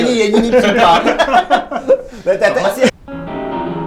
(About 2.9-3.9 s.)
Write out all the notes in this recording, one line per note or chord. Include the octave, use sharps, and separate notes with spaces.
E2 C#4
F#2 B2 A3 D#4 G4
F3 C4 E4 F4 D5 A#5
E3 F#3 G#4